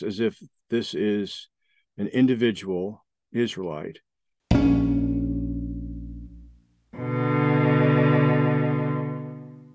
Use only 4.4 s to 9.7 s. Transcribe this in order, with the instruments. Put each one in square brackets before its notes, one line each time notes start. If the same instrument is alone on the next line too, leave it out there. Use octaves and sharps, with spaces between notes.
[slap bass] A#1 C#4
[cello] B2 D3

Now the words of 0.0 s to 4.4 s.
as if this is an individual Israelite